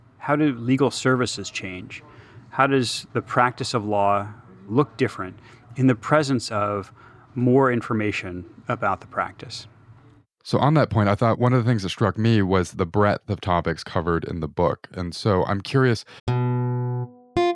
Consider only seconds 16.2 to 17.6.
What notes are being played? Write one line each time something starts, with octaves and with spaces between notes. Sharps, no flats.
B2
F4